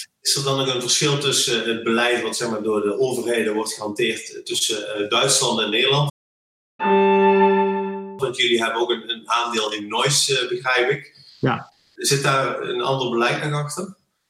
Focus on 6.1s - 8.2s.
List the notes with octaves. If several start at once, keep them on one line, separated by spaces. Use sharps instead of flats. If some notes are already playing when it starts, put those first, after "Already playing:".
G3 A5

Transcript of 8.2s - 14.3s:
Want jullie hebben ook een, een aandeel in Noise, begrijp ik. Ja. Zit daar een ander beleid nog achter?